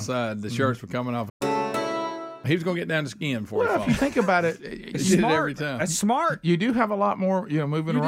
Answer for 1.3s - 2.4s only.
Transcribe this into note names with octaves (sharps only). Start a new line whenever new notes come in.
C#3 G#3 A3 C#4 F#4 A4
E4